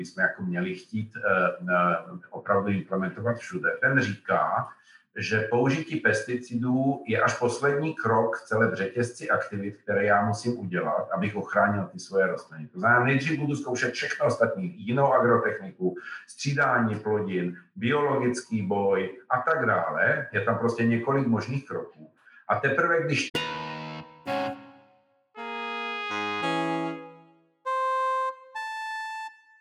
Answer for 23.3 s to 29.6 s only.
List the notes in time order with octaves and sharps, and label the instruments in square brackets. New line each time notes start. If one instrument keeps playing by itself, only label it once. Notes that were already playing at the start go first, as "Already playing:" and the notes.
[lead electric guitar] D#2 [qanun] B4 A#5
[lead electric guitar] G#2 C3 [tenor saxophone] C#4 [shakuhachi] F#5
[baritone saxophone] A#3 [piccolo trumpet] G#4
[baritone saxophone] G#2
[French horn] E3 [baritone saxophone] C#4
[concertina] C5
A5